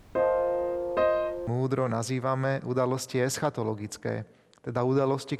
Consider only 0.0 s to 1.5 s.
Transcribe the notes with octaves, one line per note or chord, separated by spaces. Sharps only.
F3 A#3 F4 C5 D#5
C5 D#5